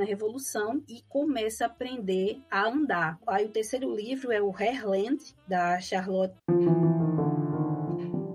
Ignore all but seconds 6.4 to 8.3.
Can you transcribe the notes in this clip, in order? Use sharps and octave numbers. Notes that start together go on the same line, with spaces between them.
F3
E3
E3
D#3
D3
D#3
F3
G3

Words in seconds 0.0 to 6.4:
revolução e começa a aprender a andar. Aí o terceiro livro é o Hairland da Charlotte